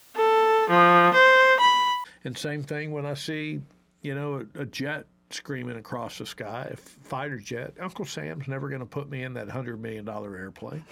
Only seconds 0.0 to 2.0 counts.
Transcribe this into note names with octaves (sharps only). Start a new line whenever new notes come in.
A4
F3
C5
B5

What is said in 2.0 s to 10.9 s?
And same thing when I see, you know, a, a jet screaming across the sky, a fighter jet. Uncle Sam's never going to put me in that $100 million airplane.